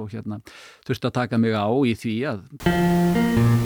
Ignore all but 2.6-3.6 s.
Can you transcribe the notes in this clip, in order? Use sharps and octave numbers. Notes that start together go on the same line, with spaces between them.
F3
A#3
A#2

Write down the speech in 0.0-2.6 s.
og hérna þurfti að taka mig á í því að